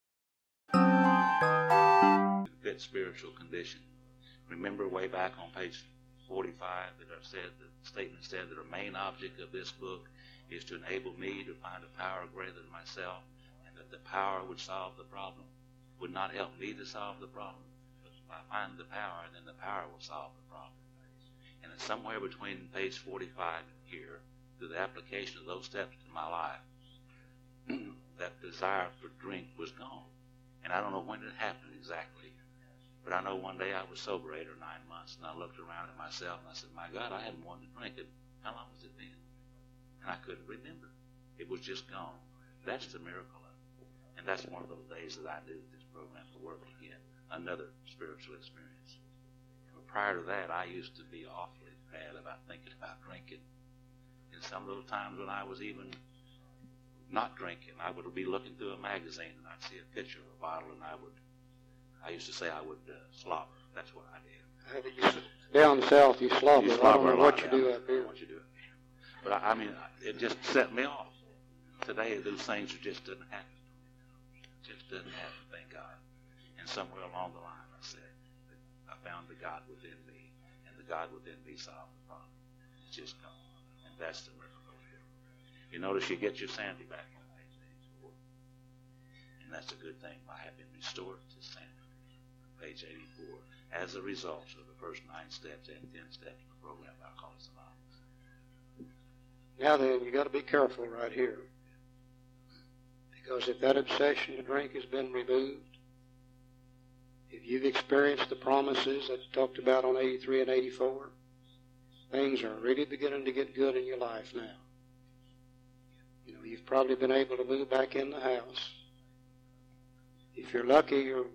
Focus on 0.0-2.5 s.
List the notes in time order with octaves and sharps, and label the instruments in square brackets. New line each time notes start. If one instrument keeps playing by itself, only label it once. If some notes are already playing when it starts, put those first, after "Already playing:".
[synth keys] F#3 D#6 E6 [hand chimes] C4 C#4 C5 [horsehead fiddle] G5 A5
[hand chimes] G#5 C6
[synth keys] D#3 D#6 [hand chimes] B4 G#6
[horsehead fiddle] G4 [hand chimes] F5 G5 B5 [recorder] A5
[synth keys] G3 D4